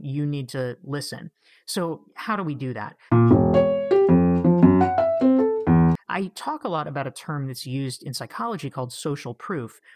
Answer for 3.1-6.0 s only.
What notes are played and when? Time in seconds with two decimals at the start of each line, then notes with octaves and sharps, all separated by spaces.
3.11 A#2
3.31 E1
3.54 C#5
3.91 G4
4.09 F2
4.44 F3
4.63 F#2
4.81 F#5
4.98 E5
5.21 C4
5.39 A4
5.67 E2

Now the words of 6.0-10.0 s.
I talk a lot about a term that's used in psychology called social proof.